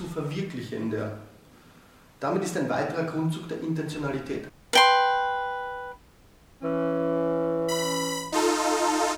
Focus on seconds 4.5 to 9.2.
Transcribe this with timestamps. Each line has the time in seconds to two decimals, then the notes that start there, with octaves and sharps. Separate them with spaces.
4.73 B4 G5 C6
6.62 E3 C#4
7.68 B5
8.32 D#4 F4 A4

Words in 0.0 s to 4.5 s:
verwirklichender. Damit ist ein weiterer Grundzug der Intentionalität